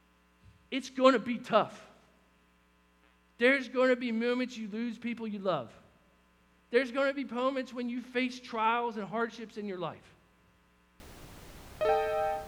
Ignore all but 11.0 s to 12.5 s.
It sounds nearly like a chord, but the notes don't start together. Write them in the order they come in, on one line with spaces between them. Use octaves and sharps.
D#5 A4 G5